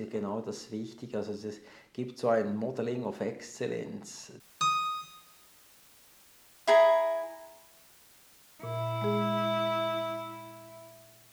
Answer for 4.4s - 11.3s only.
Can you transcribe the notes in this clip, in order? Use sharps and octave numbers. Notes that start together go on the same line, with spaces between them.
D#6
E4 G#4 A#5
A#2 E4
G#3 G#4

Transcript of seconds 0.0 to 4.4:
ist genau das Wichtige. Also es gibt so ein Modeling of Excellence,